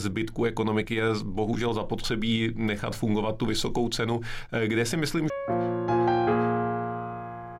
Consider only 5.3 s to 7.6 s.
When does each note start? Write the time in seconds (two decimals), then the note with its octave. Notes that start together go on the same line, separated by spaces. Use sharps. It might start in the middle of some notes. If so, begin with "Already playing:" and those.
Already playing: C#5
5.48 A#2 F3
5.88 A#2 F3 G#5
6.07 G5
6.27 A#2 F3 G#4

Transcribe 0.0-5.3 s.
zbytku ekonomiky je bohužel zapotřebí nechat fungovat tu vysokou cenu, kde si myslím,